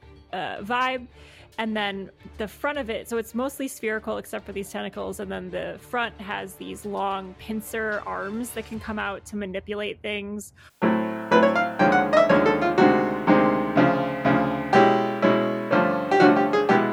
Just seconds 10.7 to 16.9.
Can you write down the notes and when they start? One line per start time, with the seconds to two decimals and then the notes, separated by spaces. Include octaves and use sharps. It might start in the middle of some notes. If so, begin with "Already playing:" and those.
10.82 A2 F#3 A3 C4 E4
11.31 A2 F#3 A3 C4 E4 B4
11.43 C#5
11.55 F5
11.79 D#2 D3 F3 G#3 C#4 G5
11.92 F#5
12.13 D#5
12.17 E5
12.29 D#2 D3 F3 G#3 C#4 C#5
12.46 A4
12.62 F4
12.78 D2 C3 D#3 G#3 C4 F#4
13.27 D2 C3 D#3 G#3 C4
13.75 D2 C#3 F3
14.25 D2 C#3 F3
14.73 B2 G#3 C#4 E4 G4
15.22 B2 G#3 C#4 E4
15.71 G2 D3 F3 A3 C#4
16.11 G4
16.20 G2 D3 F3 A3 C#4 F#4
16.36 G4
16.53 G#4
16.69 B2 G#3 B3 E4 G4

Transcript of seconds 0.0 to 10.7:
uh, vibe. And then the front of it, so it's mostly spherical except for these tentacles. And then the front has these long pincer arms that can come out to manipulate things